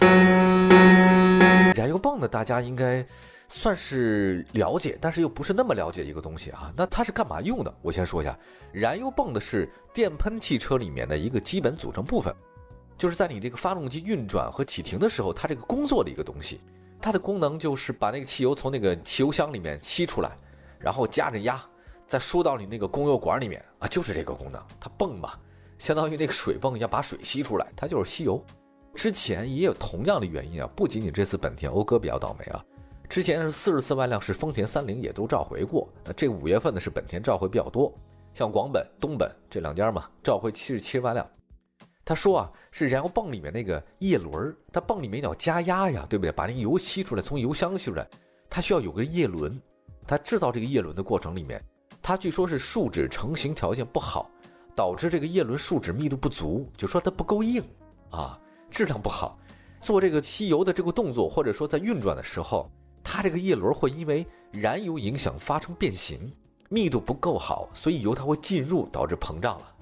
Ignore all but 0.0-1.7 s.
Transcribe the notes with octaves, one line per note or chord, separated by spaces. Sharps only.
F#3
F#3
F#3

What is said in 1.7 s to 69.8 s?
燃油泵呢，大家应该算是了解，但是又不是那么了解一个东西啊。那它是干嘛用的？我先说一下，燃油泵的是电喷汽车里面的一个基本组成部分，就是在你这个发动机运转和启停的时候，它这个工作的一个东西。它的功能就是把那个汽油从那个汽油箱里面吸出来，然后加着压，再输到你那个供油管里面啊，就是这个功能。它泵嘛。相当于那个水泵要把水吸出来，它就是吸油。之前也有同样的原因啊，不仅仅这次本田讴歌比较倒霉啊，之前是四十四万辆是丰田三菱也都召回过。那这五月份呢是本田召回比较多，像广本、东本这两家嘛，召回七十七万辆。他说啊，是燃油泵里面那个叶轮，它泵里面要加压呀，对不对？把那个油吸出来，从油箱吸出来，它需要有个叶轮。它制造这个叶轮的过程里面，它据说是树脂成型条件不好。导致这个叶轮树脂密度不足，就说它不够硬啊，质量不好。做这个吸油的这个动作，或者说在运转的时候，它这个叶轮会因为燃油影响发生变形，密度不够好，所以油它会进入，导致膨胀了。